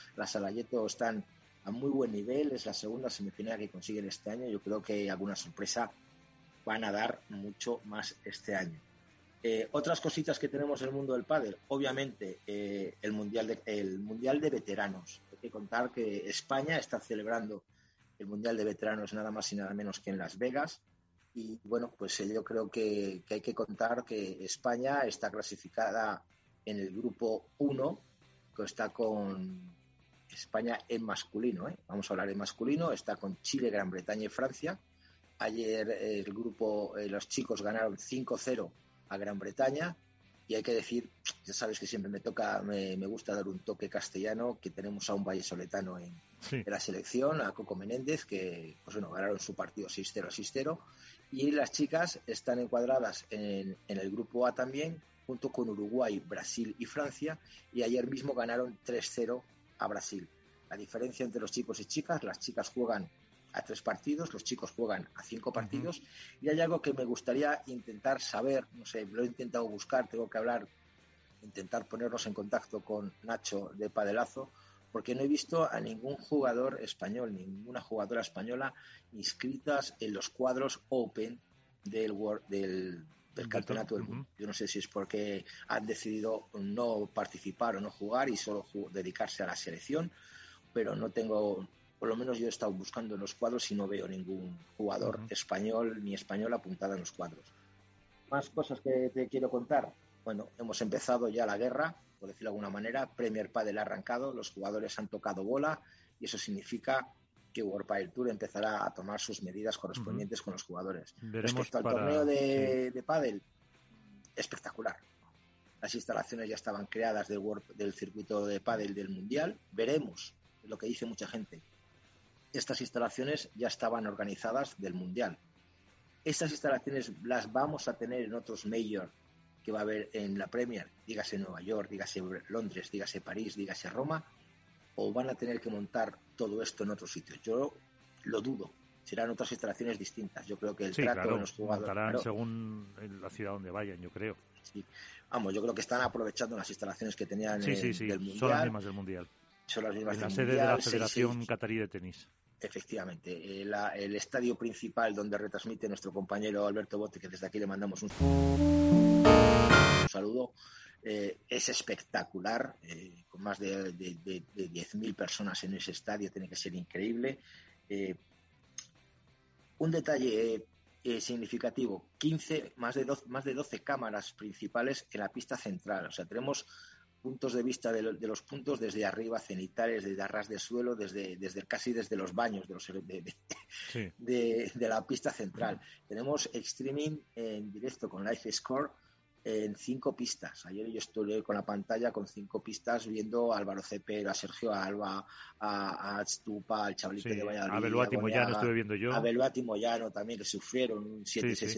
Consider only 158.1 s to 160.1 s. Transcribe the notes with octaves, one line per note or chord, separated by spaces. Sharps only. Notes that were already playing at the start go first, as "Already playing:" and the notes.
E2 C#3
D4
F3 A3
D1 A#1 A#2 G#3 A#3 A4 D#5
F#1 D2 D#5 C6 D6 F6